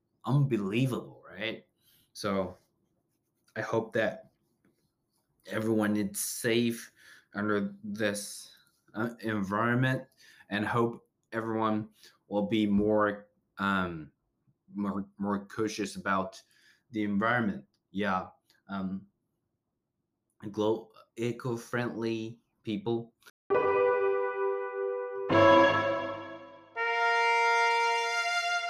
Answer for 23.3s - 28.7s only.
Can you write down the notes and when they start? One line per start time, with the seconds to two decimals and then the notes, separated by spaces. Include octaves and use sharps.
23.50 G4 B4
25.30 G#1 E4 C#5
26.77 A#4 F5